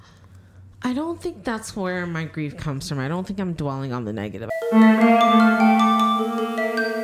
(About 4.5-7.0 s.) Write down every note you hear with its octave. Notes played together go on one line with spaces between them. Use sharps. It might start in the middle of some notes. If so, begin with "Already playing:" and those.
Already playing: E5
A#4
A3
E5
A#3 F5
D6
A3
F6
A3 G5
D6
D6
A#3 A4
A4
E5
G6